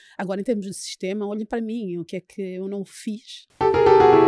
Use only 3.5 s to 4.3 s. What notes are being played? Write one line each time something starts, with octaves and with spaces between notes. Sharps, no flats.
G4 A4
G#4 A#4
G4 A4
F#4 G#4
E4 F#4